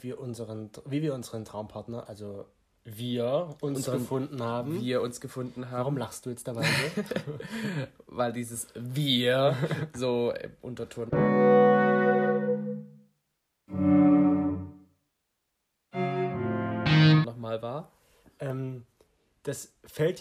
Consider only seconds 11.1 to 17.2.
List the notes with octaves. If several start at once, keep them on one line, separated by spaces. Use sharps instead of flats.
D3 F#3 G#3 B3 F#4 B4
F#2 D3
C#3 F#3 F5
F2 A2 F3
D#3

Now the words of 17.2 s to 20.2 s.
nochmal war. ähm, das fällt